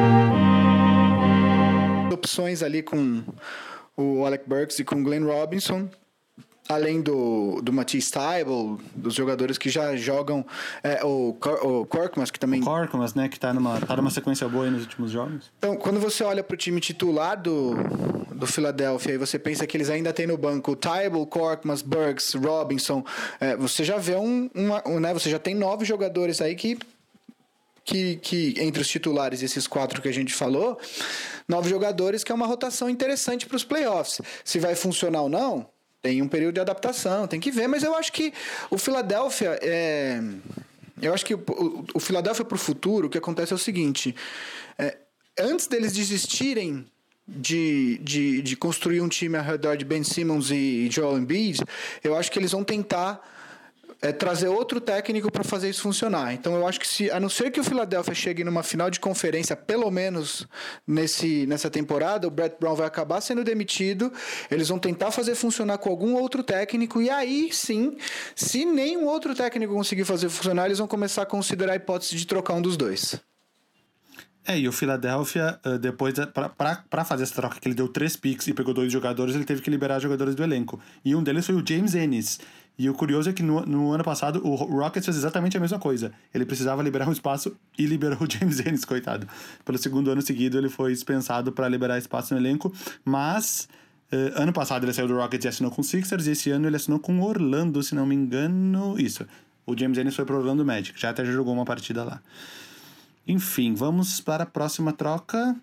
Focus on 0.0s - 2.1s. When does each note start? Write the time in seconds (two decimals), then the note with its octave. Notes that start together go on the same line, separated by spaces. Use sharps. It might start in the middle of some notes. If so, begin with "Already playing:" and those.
Already playing: A#2 A#3 G4
0.31 G2 D#3 C4 D#4
1.17 G2 D#3 C4 G4